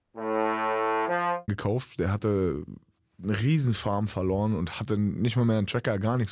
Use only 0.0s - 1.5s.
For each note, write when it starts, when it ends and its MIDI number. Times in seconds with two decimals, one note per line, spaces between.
0.17 1.06 45
1.08 1.33 53